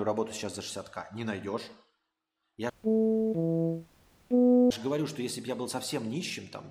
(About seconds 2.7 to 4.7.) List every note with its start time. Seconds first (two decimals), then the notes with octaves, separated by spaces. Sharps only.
2.86 A3
3.34 E3
4.32 B3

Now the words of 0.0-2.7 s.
работу сейчас за 60к. Не найдешь. Я